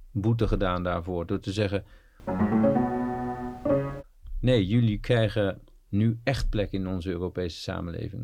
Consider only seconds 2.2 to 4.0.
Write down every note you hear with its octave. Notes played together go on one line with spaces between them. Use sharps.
F#2 F#3
G#2 G#3
A2 A3
C#3 C#4
B2 B3
D4
C#3 C#4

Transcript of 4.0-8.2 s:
nee, jullie krijgen nu echt plek in onze Europese samenleving.